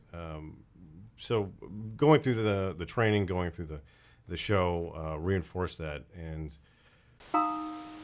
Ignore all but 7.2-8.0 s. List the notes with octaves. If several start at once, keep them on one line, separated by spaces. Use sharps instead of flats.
D#4 F5 A#5 C6 D#6 E6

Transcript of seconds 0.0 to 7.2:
um, so going through the the training, going through the the show, uh, reinforced that, and